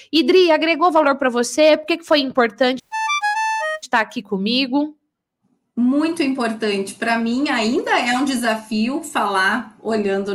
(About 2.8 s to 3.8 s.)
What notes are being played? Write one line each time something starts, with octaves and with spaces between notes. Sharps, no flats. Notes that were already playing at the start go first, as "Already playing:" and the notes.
A5
D6
G#5
A5
D#5